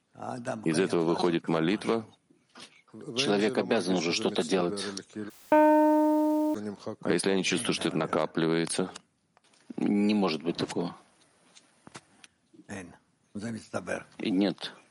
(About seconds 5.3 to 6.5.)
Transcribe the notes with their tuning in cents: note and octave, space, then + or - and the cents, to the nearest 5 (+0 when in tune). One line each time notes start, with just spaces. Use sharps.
D#4 -35